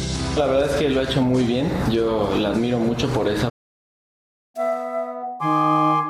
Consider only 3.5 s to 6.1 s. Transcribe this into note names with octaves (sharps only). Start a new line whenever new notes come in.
B3 E5
D#3 G#5 C6 D6